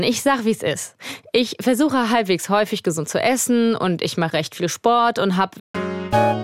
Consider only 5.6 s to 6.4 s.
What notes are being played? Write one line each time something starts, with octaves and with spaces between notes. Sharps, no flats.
F#2 F#3 G#3
A2 D#4 F#4 D5 G#5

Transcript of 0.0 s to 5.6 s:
Ich sag, wie es ist. Ich versuche halbwegs häufig gesund zu essen und ich mache recht viel Sport und habe,